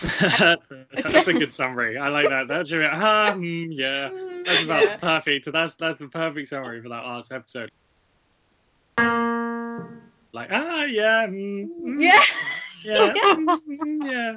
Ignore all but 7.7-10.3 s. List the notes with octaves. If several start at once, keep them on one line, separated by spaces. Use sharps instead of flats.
A#3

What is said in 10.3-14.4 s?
Like, ah, yeah, mm, mm yeah, yeah, mm, yeah.